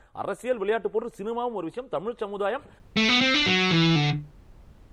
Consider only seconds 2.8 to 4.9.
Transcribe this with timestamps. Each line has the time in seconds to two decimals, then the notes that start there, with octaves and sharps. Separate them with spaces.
2.97 A3
3.09 B3
3.21 C4
3.34 D4
3.46 F#3
3.71 E3
3.96 D3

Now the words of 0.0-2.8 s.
அரசியல் விளையாட்டு போட்டு சினிமாவும் ஒரு விஷயம் தமிழ் சமுதாயம்